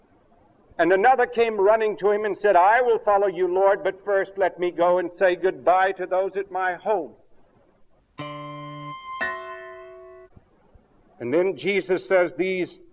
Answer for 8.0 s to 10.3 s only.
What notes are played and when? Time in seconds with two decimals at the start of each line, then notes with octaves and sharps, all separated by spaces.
8.19 D3 D5 C6
9.21 F#4 E5 F#6 A6 A#6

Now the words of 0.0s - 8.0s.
And another came running to him and said, I will follow you, Lord, but first let me go and say goodbye to those at my home.